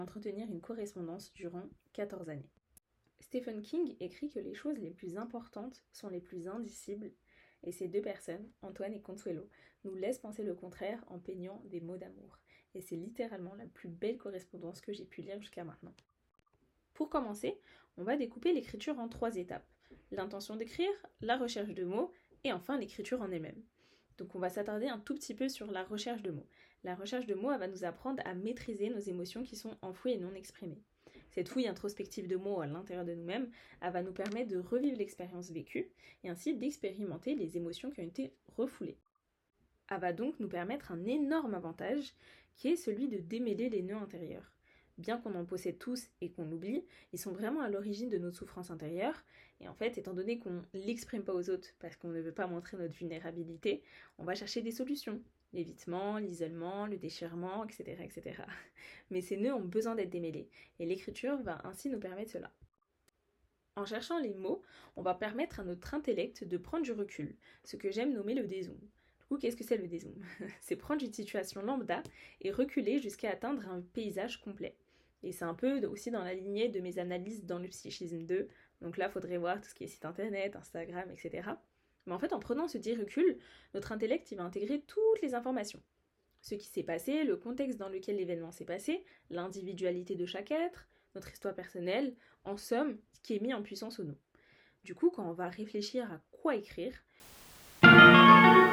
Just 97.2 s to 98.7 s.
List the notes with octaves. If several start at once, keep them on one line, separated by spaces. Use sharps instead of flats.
F3 A#3 F4 F5
D#5
C#5
A4
F#4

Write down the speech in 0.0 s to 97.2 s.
entretenir une correspondance durant 14 années. Stephen King écrit que les choses les plus importantes sont les plus indicibles, et ces deux personnes, Antoine et Consuelo, nous laissent penser le contraire en peignant des mots d'amour. Et c'est littéralement la plus belle correspondance que j'ai pu lire jusqu'à maintenant. Pour commencer, on va découper l'écriture en trois étapes. L'intention d'écrire, la recherche de mots, et enfin l'écriture en elle-même. Donc on va s'attarder un tout petit peu sur la recherche de mots. La recherche de mots, elle va nous apprendre à maîtriser nos émotions qui sont enfouies et non exprimées. Cette fouille introspective de mots à l'intérieur de nous-mêmes, elle va nous permettre de revivre l'expérience vécue et ainsi d'expérimenter les émotions qui ont été refoulées. Elle va donc nous permettre un énorme avantage qui est celui de démêler les nœuds intérieurs bien qu'on en possède tous et qu'on l'oublie, ils sont vraiment à l'origine de notre souffrance intérieure. Et en fait, étant donné qu'on ne l'exprime pas aux autres parce qu'on ne veut pas montrer notre vulnérabilité, on va chercher des solutions. L'évitement, l'isolement, le déchirement, etc., etc. Mais ces nœuds ont besoin d'être démêlés, et l'écriture va ainsi nous permettre cela. En cherchant les mots, on va permettre à notre intellect de prendre du recul, ce que j'aime nommer le dézoom qu'est-ce que c'est le dézoom? C'est prendre une situation lambda et reculer jusqu'à atteindre un paysage complet. Et c'est un peu aussi dans la lignée de mes analyses dans le psychisme 2. Donc là, faudrait voir tout ce qui est site internet, Instagram, etc. Mais en fait, en prenant ce dit recul, notre intellect il va intégrer toutes les informations. Ce qui s'est passé, le contexte dans lequel l'événement s'est passé, l'individualité de chaque être, notre histoire personnelle, en somme, ce qui est mis en puissance au nous. Du coup, quand on va réfléchir à quoi écrire,